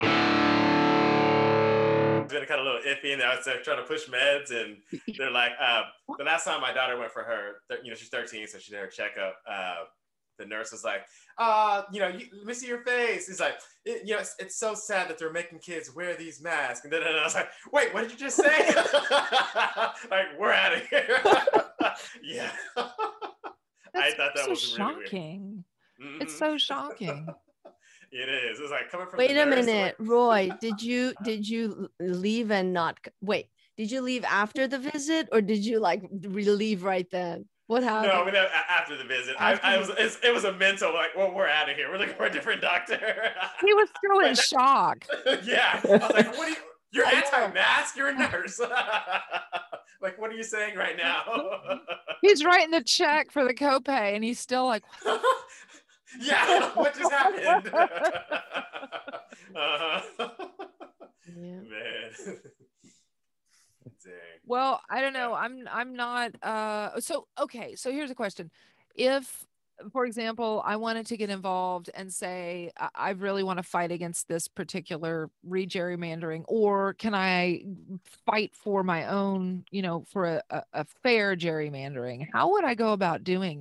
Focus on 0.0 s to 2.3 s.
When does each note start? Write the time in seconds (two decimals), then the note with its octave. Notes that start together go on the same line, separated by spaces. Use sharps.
0.03 A2 D3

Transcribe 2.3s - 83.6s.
been kind of a little iffy, and I was uh, trying to push meds, and they're like, uh, the last time my daughter went for her, you know, she's 13, so she did her checkup. Uh, the nurse was like, uh, you know, you, let me see your face. He's like, it, you know, it's, it's so sad that they're making kids wear these masks. And then and I was like, wait, what did you just say? like, we're out of here. yeah. I that's thought that so was really weird. shocking. Mhm. It's so shocking. it is. It's like coming from. Wait the a minute, like- Roy. Did you did you leave and not wait? Did you leave after the visit or did you like leave right then? What happened? No, I mean, after the visit, After I, I was. It's, it was a mental like, well, we're out of here. We're looking for a different doctor. He was still in Like shock. yeah. I was like, what are you? You're anti-mask. You're a nurse. like, what are you saying right now? He's writing the check for the copay, and he's still like, yeah. What just happened? uh-huh. Yeah. Man. Dang. "Well, I don't know. I'm I'm not." Uh, so okay. So here's a question: If, for example, I wanted to get involved and say I, I really want to fight against this particular re-gerrymandering, or can I fight for my own, you know, for a, a, a fair gerrymandering? How would I go about doing